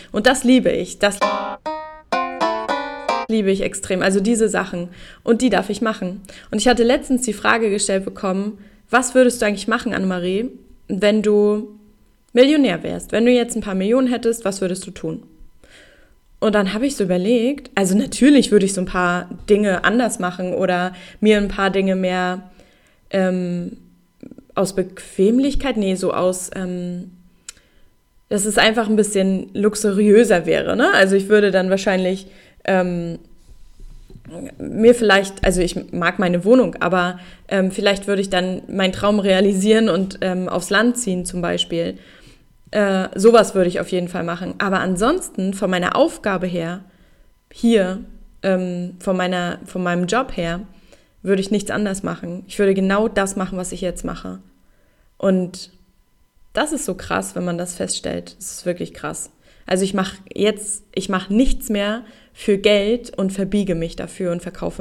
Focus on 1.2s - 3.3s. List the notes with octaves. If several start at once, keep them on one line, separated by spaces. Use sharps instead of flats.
G3 G#3 C4 C#4 D5
D#4
C4 F4 F#5
A3 E4 F#4 A4
C#4 D4 B4
A#3 C4 G4 G#4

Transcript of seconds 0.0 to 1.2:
Und das liebe ich, das